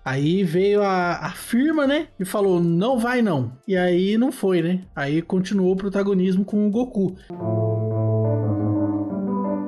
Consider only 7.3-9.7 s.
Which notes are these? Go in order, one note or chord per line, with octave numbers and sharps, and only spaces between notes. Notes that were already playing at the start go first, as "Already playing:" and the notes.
Already playing: F3
A2
A3
A3
A2
A3
D4
G#2
G#2
D4
D4
G3
B3
D4